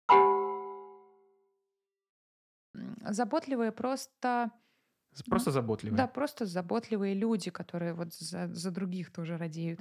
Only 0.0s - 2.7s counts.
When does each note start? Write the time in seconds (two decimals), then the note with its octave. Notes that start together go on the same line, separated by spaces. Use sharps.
0.09 G4 C5 F#5 G#5 B5 E6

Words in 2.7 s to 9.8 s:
заботливые просто, Просто заботливые. да, просто заботливые люди, которые вот за, за других тоже радеют.